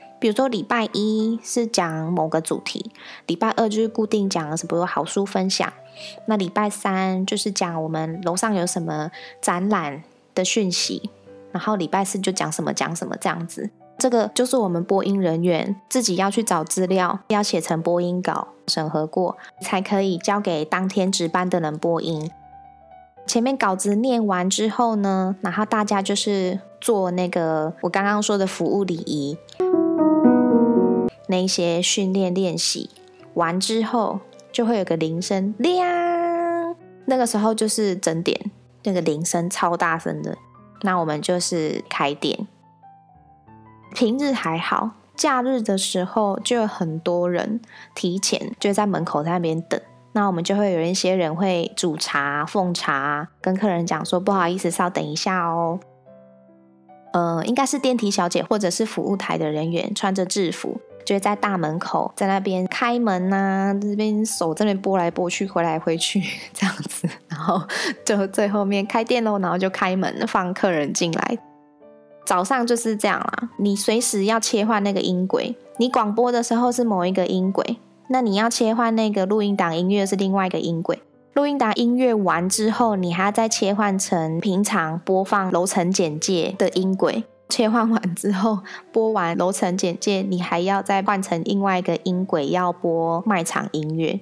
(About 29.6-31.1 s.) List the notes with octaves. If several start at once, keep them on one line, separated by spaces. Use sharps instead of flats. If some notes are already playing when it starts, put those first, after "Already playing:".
Already playing: F#4
E4
D#4
B3
A#3
F#3